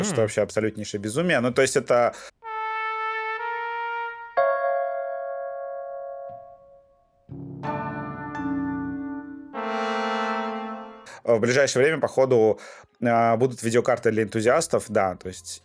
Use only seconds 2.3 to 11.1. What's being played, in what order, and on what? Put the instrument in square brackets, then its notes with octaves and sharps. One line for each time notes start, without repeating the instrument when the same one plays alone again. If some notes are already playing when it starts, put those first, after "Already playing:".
[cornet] A4
A#4
[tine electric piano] C#5 E5 F5 C#6 G#6
[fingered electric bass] D1 C#3 F3
[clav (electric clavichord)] G1 A3 A5 [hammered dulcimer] D3 D4
[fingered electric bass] F1 A#1 F2 [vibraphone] C#4 D#4 [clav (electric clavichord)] A5
[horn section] A3 A#3 C4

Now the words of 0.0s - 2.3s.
что вообще абсолютнейшее безумие. Ну, то есть это